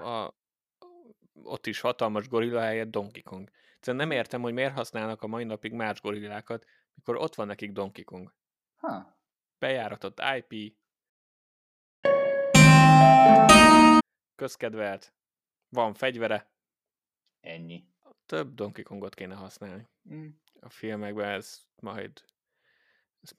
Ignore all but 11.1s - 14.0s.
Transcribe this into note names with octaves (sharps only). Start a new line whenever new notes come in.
C#5
D#3 C4
E5
A3 A4
A#3 D#4